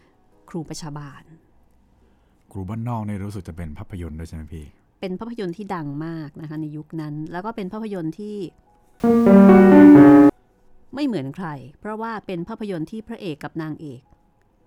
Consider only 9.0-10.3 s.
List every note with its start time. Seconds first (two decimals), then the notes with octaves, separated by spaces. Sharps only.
9.04 A#3
9.26 G3
9.49 F#4
9.72 D4
9.95 C#3